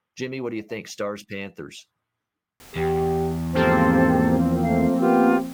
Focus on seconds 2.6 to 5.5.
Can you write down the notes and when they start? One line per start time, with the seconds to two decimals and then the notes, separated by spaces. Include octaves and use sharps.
2.76 E2 G4
3.54 G#2 F3 A#3 C4 G4 A4 C5
4.64 A3 F5
4.99 B3 F4 G4